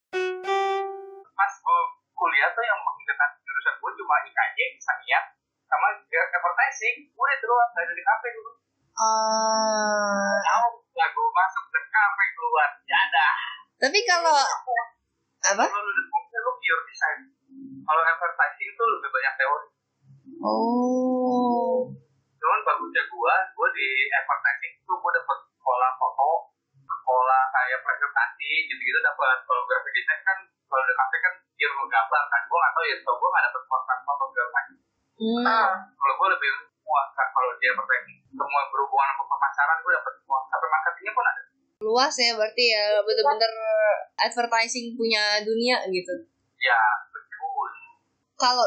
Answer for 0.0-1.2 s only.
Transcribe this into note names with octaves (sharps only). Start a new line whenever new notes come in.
F#4
G4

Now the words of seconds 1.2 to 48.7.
pas gua kuliah tuh yang menggunakan jurusan gua cuma IKJ, Saniat, sama advertising. Udah itu doang, gak ada DKP dulu. Ah Tahu, lah gua masuk DKP keluar. Ya ada. tapi kalau apa Kalau lu lu pure design. Kalau advertising tuh lebih banyak teori. oh cuman bagusnya gua gua di advertising itu gua dapet sekolah foto sekolah kayak presentasi gitu gitu dapat kalau graphic design kan kalau di kafe kan dia menggambar kan gua nggak tahu ya so gua nggak dapet kontrak macam hmm. Ah. kalau gua lebih semua kan kalau di advertising semua berhubungan sama pemasaran gua dapet semua. Sampai marketingnya pun ada. Luas ya berarti ya bener-bener advertising punya dunia gitu. Ya betul. Kalau